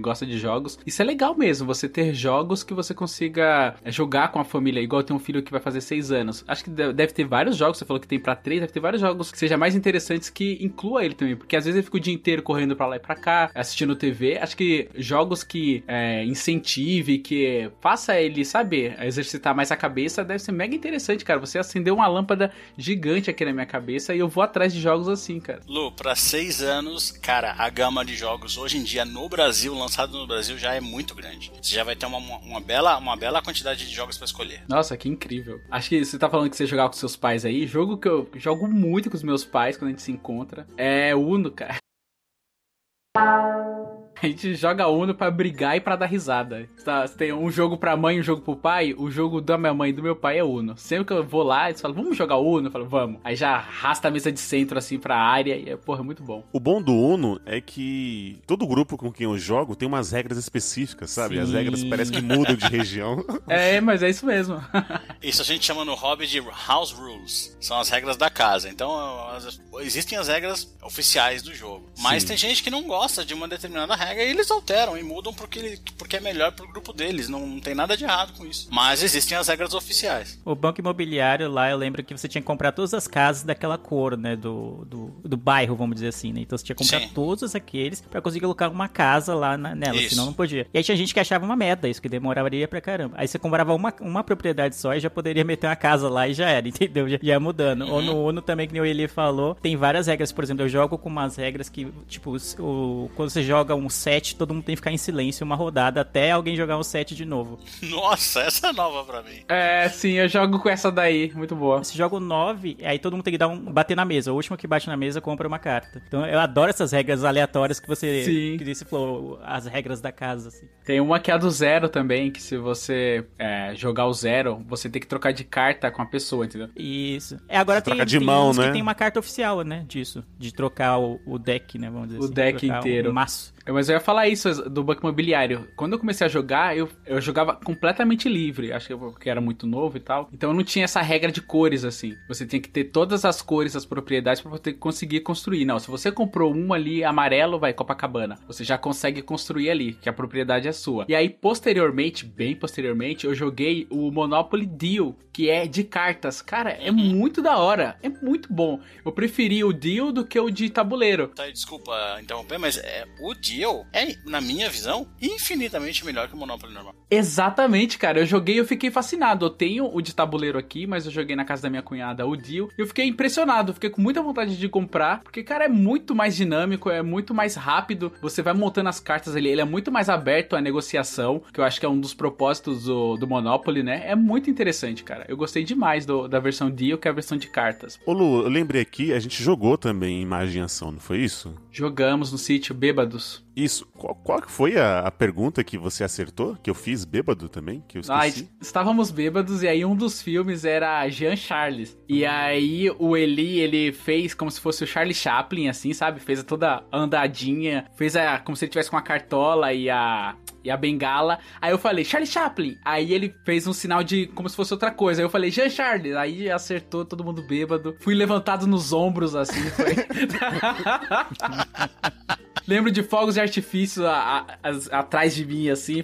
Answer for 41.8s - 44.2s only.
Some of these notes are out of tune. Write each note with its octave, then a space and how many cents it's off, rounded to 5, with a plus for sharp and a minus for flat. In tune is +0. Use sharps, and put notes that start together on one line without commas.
A3 -35 C#4 +0 A4 +0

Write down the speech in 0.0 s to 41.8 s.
gosta de jogos, isso é legal mesmo, você ter jogos que você consiga é, jogar com a família, igual tem um filho que vai fazer seis anos. Acho que de- deve ter vários jogos, você falou que tem pra três, deve ter vários jogos que sejam mais interessantes que inclua ele também, porque às vezes ele fica o dia inteiro correndo pra lá e pra cá, assistindo TV. Acho que jogos que é, incentive, que faça ele, sabe, exercitar mais a cabeça, deve ser mega interessante, cara. Você acendeu uma lâmpada gigante aqui na minha cabeça e eu vou atrás de jogos assim, cara. Lu, pra seis anos, cara, a gama de jogos hoje em dia no Brasil, lançado no Brasil, já é muito grande. Você já vai ter uma, uma, bela, uma bela quantidade de jogos pra escolher. Nossa, que incrível. Acho que você tá falando que você jogava com seus pais aí. Jogo que eu jogo muito com os meus pais quando a gente se encontra é Uno, cara.